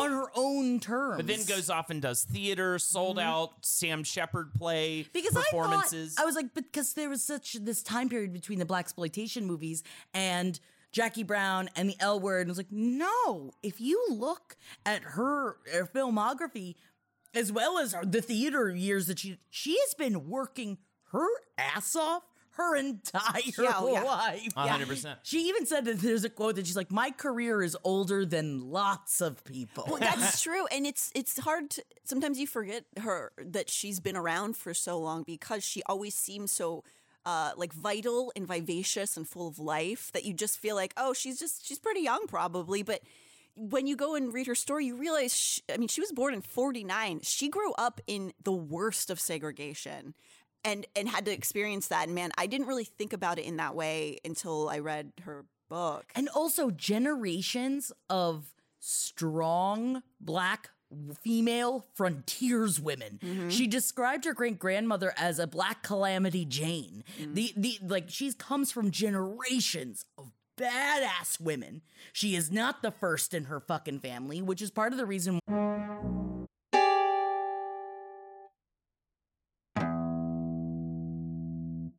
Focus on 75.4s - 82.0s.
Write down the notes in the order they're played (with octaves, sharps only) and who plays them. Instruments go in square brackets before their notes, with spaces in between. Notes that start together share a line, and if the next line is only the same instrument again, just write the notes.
[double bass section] G#3
B1
[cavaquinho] G4 G#4 D5
[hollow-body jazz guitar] E2 G#2